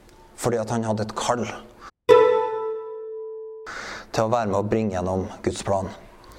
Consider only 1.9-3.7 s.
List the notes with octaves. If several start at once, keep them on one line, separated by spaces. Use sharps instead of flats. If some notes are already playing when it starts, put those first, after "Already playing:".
A4 B4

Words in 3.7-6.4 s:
til å være med å bringe gjennom Guds plan.